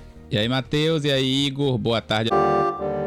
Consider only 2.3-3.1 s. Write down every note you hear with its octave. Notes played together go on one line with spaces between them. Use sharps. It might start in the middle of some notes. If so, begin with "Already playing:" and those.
Already playing: D#2 D3 G3 F4 G4
D#2 D3 G3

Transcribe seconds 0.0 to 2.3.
E aí, Matheus, e aí, Igor, boa tarde